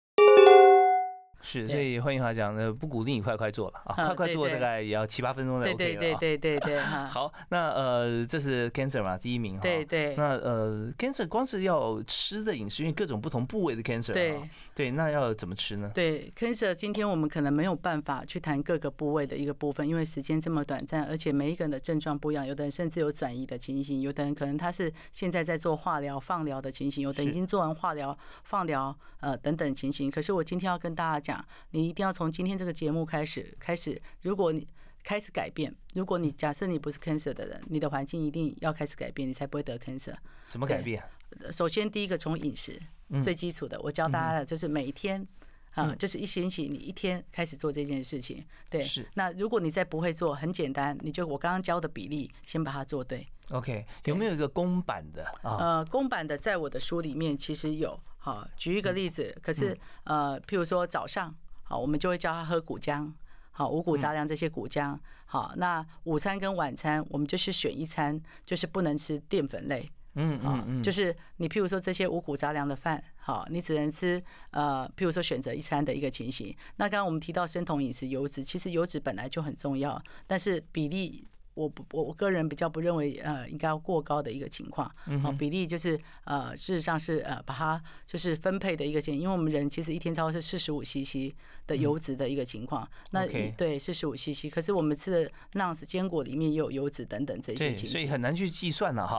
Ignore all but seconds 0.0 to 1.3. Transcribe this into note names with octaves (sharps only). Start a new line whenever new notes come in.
G#4
C5
G4
F#5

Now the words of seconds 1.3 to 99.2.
是，所以换句话讲呢，不鼓励你快快做了啊，嗯快快做大概也要七八分钟才对 OK。对对对对对哈。好，那呃，这是 cancer 嘛，第一名哈。对对那呃，cancer 光是要吃的饮食，因为各种不同部位的 cancer 对啊对，那要怎么吃呢？对，cancer 今天我们可能没有办法去谈各个部位的一个部分，因为时间这么短暂，而且每一个人的症状不一样，有的人甚至有转移的情形，有的人可能他是现在在做化疗、放疗的情形，有的人已经做完化疗、放疗呃等等情形。可是我今天要跟大家讲，你一定要从今天这个节目开始开始，如果你 开始改变，如果你假设你不是 cancer 的人，你的环境一定要开始改变，你才不会得 cancer。怎么改变？首先第一个从饮食嗯最基础的，我教大家的就是每一天。啊，就是一星期，你一天开始做这件事情。对是，那如果你再不会做，很简单，你就我刚刚教的比例，先把它做对。OK，有没有一个公版的啊？呃，公版的在我的书里面其实有。好，举一个例子，可是呃，譬如说早上，好，我们就会教他喝谷浆。好，五谷杂粮这些谷浆。好，那午餐跟晚餐，我们就是选一餐，就是不能吃淀粉类。嗯啊嗯，嗯，就是你譬如说这些五谷杂粮的饭，好，你只能吃呃，譬如说选择一餐的一个情形。那刚刚我们提到生酮饮食油脂，其实油脂本来就很重要，但是比例。我不，我我个人比较不认为呃应该要过高的一个情况，嗯好比例就是呃事实上是呃把它就是分配的一个情，因为我们人其实一天超过是四十五 CC 的油脂的一个情况，那 对四十五 CC，可是我们吃的 nuts 坚果里面也有油脂等等这些，情况，所以很难去计算了哈。